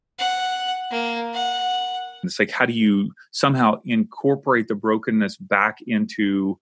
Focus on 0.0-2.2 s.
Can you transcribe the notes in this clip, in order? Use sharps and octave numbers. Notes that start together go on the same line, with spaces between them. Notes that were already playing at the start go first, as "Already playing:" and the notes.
F#5
A#3
F#5